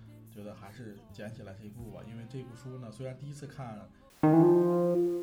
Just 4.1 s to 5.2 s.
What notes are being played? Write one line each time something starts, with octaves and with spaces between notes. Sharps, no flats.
D#3
E3
F3